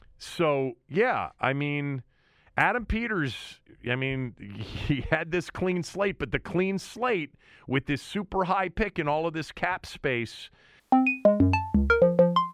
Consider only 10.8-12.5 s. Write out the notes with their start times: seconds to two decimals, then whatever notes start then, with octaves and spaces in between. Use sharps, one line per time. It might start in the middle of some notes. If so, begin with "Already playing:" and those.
10.92 C4
11.07 D#7
11.25 G#3
11.40 F#2
11.53 A5
11.74 C#2
11.90 A#4
12.02 F3
12.19 F3
12.36 C6